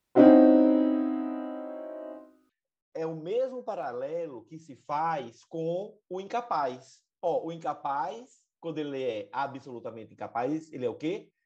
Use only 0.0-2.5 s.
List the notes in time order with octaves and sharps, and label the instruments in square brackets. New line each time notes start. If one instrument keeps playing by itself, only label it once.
[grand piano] C4 C#4 D#4 E4 F#4 C5